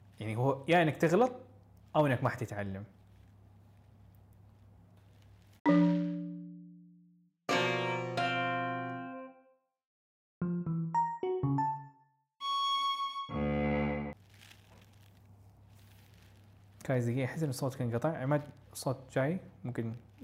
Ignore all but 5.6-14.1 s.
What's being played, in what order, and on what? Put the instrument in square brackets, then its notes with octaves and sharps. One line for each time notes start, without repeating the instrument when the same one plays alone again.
[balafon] F3 D4
[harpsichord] B2 B3 [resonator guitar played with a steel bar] F3 C5 D5 [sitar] A#3
[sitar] C4 [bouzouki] F5
[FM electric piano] F3
E3
A#5
F#4
C#3
A5
[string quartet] C#6
D2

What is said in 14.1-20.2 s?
guys دقيقة أحس إن الصوت كان قطع. عماد الصوت جاي. ممكن